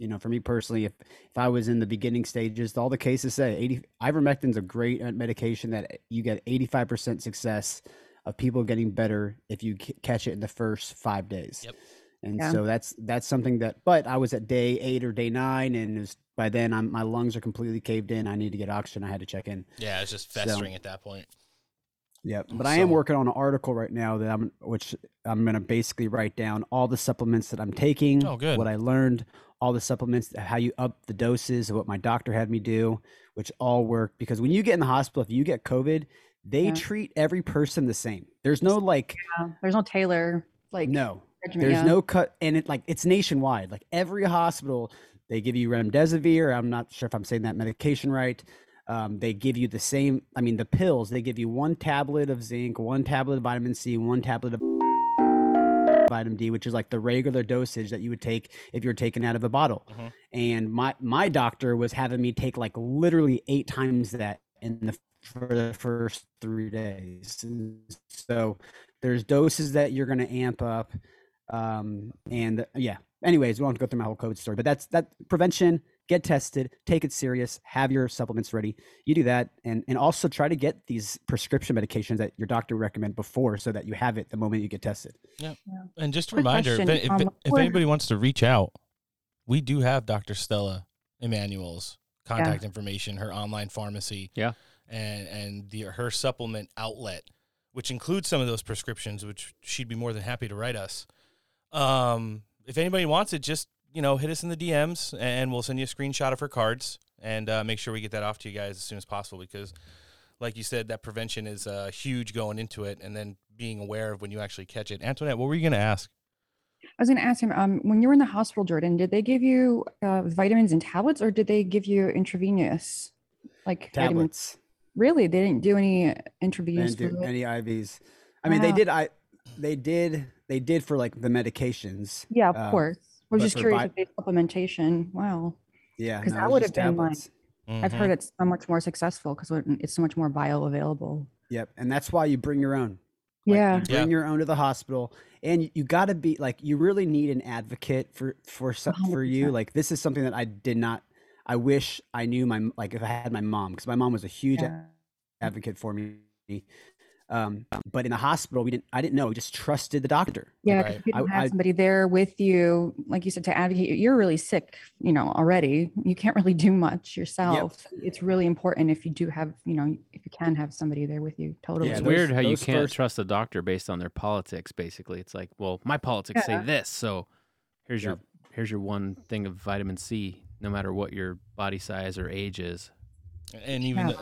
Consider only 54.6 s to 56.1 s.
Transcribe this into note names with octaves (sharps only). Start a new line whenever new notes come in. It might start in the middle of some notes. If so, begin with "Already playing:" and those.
Already playing: C4 E4 G4
A#5
B3 D#4 F#4 A4 G5
F5
D#5
E5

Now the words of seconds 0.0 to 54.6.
You know, for me personally, if if I was in the beginning stages, all the cases say 80 ivermectin's a great uh, medication that you get 85% success of people getting better if you c- catch it in the first 5 days. Yep. And Yeah. so that's that's something that but I was at day 8 or day 9 and it was, by then I'm, my lungs are completely caved in. I need to get oxygen. I had to check in. Yeah, it's just So- festering at that point. Yep. But I am working on an article right now that I'm, which I'm going to basically write down all the supplements that I'm taking. Oh, good. What I learned, all the supplements, how you up the doses, what my doctor had me do, which all work. Because when you get in the hospital, if you get COVID, they Yeah. treat every person the same. There's no like, Yeah, There's no Taylor like no, regimen, there's yeah. no cut, and it like it's nationwide. Like every hospital, they give you remdesivir. I'm not sure if I'm saying that medication right. Um, they give you the same. I mean, the pills. They give you one tablet of zinc, one tablet of vitamin C, one tablet of